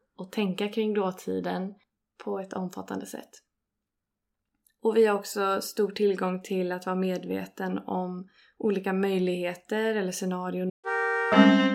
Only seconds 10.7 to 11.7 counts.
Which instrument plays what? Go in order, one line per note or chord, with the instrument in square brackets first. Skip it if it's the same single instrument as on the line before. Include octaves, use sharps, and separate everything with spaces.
[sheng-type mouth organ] G4 A#4
[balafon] G3 G#3 C#4 [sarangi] C4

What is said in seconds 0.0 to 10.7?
och tänka kring dåtiden på ett omfattande sätt. Och vi har också stor tillgång till att vara medveten om olika möjligheter eller scenarion